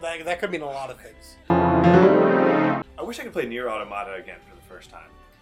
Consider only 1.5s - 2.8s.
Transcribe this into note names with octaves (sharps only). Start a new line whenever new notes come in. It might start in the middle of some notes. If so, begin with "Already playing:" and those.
Already playing: F2 C#3 E3 F3
F3
F#3
C#3 F3 G3 A3 C4 D#4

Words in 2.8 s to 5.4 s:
I wish I could play Nier Automata again for the first time.